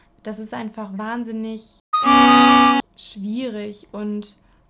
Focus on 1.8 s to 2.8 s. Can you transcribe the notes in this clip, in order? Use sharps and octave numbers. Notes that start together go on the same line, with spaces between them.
D#6
B3 C#4 D6
D#6
D6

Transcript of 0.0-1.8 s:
Das ist einfach wahnsinnig